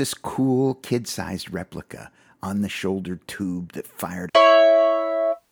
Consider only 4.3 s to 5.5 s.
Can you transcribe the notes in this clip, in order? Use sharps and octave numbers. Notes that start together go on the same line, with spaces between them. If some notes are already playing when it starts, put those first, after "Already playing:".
E4 C#5 E5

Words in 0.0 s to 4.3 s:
this cool kid sized replica on the shoulder tube that fired